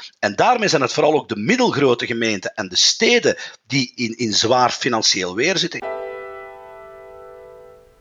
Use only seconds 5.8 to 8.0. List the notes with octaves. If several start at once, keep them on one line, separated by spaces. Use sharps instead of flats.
G4 A4 B4 E5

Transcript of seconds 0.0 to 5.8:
En daarmee zijn het vooral ook de middelgrote gemeenten en de steden die in, in zwaar financieel weer zitten.